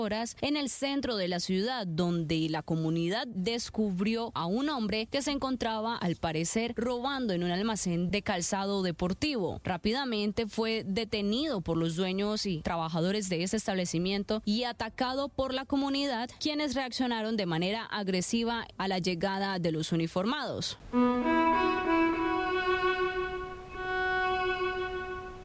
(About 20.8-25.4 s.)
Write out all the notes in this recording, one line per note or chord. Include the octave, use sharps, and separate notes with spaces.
B3
E4
F#4
E4
F#4
F#4